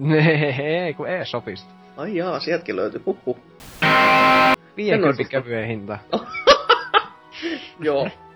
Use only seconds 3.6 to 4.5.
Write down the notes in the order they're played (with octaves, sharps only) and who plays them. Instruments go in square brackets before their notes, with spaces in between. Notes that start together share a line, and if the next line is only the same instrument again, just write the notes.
[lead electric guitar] D#3 C4